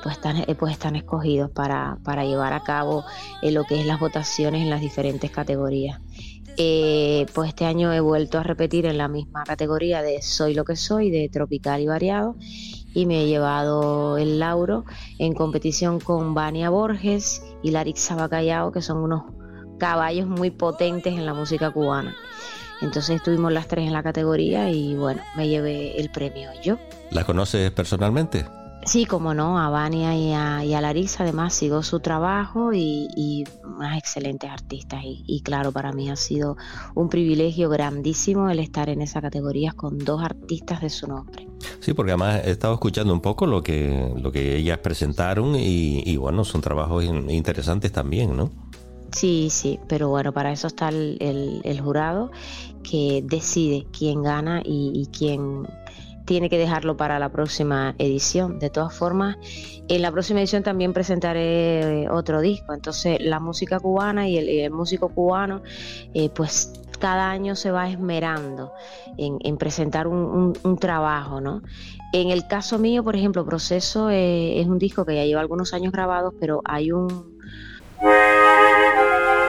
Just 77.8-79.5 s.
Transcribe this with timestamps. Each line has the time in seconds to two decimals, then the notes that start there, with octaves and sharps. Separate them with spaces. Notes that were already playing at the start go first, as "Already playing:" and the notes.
78.00 D#4 G#4 C5 F#5
78.94 F4 G#4 C5 G5
79.10 F#5
79.26 G5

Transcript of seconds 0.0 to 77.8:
pues, están, eh, pues están escogidos para, para llevar a cabo lo que es las votaciones en las diferentes categorías. Eh, pues este año he vuelto a repetir en la misma categoría de Soy lo que soy, de tropical y variado, y me he llevado el lauro en competición con Vania Borges y Larix Bacallao, que son unos caballos muy potentes en la música cubana. Entonces estuvimos las tres en la categoría y bueno, me llevé el premio yo. ¿La conoces personalmente? Sí, como no, a Vania y a, y Larissa además sigo su trabajo y, y unas excelentes artistas y, claro, para mí ha sido un privilegio grandísimo el estar en esa categoría con dos artistas de su nombre. Sí, porque además he estado escuchando un poco lo que, lo que ellas presentaron y, bueno, son trabajos interesantes también, ¿no? Sí, sí, pero bueno, para eso está el, el, jurado que decide quién gana y, y quién tiene que dejarlo para la próxima edición. De todas formas, en la próxima edición también presentaré eh, otro disco. Entonces, la música cubana y el, músico cubano, eh, pues cada año se va esmerando en, presentar un, trabajo, ¿no? En el caso mío, por ejemplo, Proceso eh, es un disco que ya lleva algunos años grabados, pero hay un